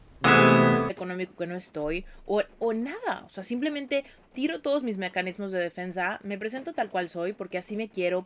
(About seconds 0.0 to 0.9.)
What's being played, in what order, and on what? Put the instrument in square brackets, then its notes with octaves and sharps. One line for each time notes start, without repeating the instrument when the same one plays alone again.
[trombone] C3 [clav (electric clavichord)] E3 G#3 E5 [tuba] A3 [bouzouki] B3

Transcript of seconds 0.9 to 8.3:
económico que no estoy, o, o nada. O sea, simplemente tiro todos mis mecanismos de defensa, me presento tal cual soy, porque así me quiero,